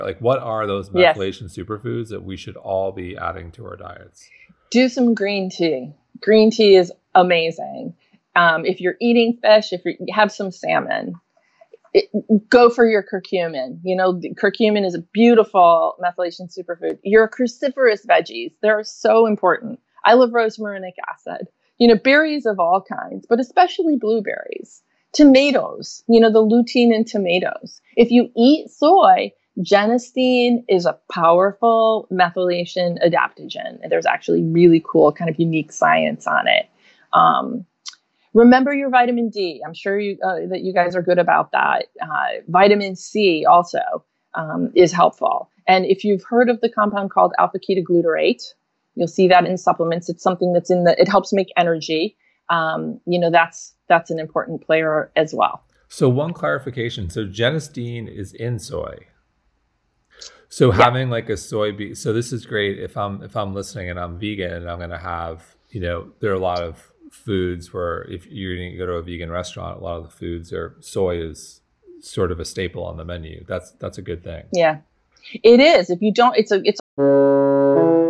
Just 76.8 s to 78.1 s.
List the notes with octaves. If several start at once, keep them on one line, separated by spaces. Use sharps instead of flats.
C#3
E3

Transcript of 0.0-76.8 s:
Like, what are those methylation yes. superfoods that we should all be adding to our diets? Do some green tea. Green tea is amazing. Um, if you're eating fish, if you have some salmon, it, go for your curcumin. You know, curcumin is a beautiful methylation superfood. Your cruciferous veggies, they're so important. I love rosmarinic acid. You know, berries of all kinds, but especially blueberries tomatoes, you know, the lutein in tomatoes. If you eat soy, genistein is a powerful methylation adaptogen. And there's actually really cool, kind of unique science on it. Um, remember your vitamin D. I'm sure you, uh, that you guys are good about that. Uh, vitamin C also um, is helpful. And if you've heard of the compound called alpha ketoglutarate, you'll see that in supplements. It's something that's in the, it helps make energy. Um, you know, that's that's an important player as well. So one clarification. So genistein is in soy. So yeah. having like a soybean. So this is great if I'm if I'm listening and I'm vegan and I'm going to have you know there are a lot of foods where if you're going to go to a vegan restaurant, a lot of the foods are soy is sort of a staple on the menu. That's that's a good thing. Yeah, it is. If you don't, it's a it's